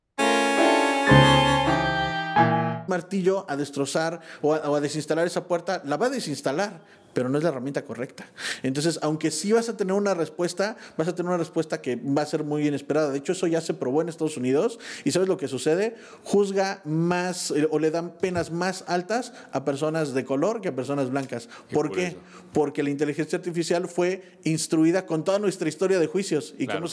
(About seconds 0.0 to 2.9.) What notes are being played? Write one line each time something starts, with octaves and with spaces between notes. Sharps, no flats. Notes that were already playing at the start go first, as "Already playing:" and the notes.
A3 C#4 F4 A#4
D4 E4 F4 G4 A4
C#2 G#3 B3 D#4 C5 A5 C6 A6
E3 D#4 G4
A#2 E3 G#5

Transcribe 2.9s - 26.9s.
martillo a destrozar o a desinstalar esa puerta, la va a desinstalar pero no es la herramienta correcta. Entonces, aunque sí vas a tener una respuesta, vas a tener una respuesta que va a ser muy inesperada. De hecho, eso ya se probó en Estados Unidos y ¿sabes lo que sucede? Juzga más eh, o le dan penas más altas a personas de color que a personas blancas. ¿Por qué? Porque la inteligencia artificial fue instruida con toda nuestra historia de juicios y que hemos